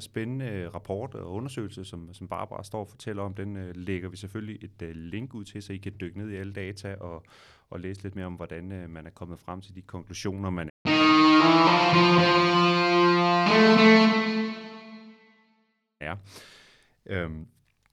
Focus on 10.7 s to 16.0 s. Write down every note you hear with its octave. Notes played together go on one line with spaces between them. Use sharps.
D#3
E3
F3
F3
F3
G#3
A3
A3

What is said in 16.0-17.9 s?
er. Øhm,